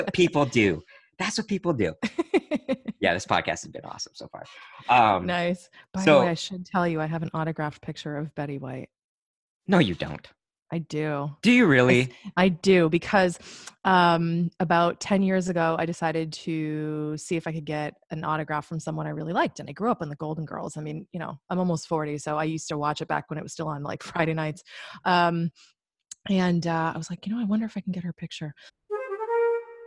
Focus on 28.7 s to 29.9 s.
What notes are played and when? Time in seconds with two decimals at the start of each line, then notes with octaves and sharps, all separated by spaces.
28.90 G#4
28.99 C5
29.09 G4
29.18 A4
29.27 A#4